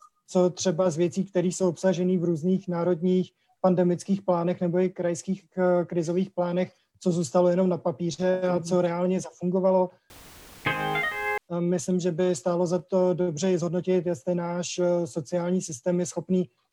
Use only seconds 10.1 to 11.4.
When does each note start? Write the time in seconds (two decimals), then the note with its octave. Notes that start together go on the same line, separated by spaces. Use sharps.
10.66 D#3 G#3 C4 G#4 C5
10.95 F5
11.03 D#5
11.11 G#4 C5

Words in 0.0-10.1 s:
co třeba z věcí, které jsou obsažené v různých národních pandemických plánech nebo i krajských krizových plánech, co zůstalo jenom na papíře a co reálně zafungovalo.